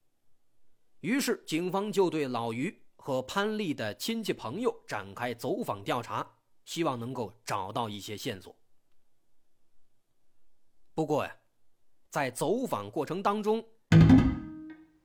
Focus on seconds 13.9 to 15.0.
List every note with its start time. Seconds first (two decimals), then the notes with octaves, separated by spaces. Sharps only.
13.92 E3
14.01 D#4
14.09 C4
14.18 D#4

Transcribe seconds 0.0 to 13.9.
于是，警方就对老于。和潘丽的亲戚朋友展开走访调查，希望能够找到一些线索。不过呀，在走访过程当中，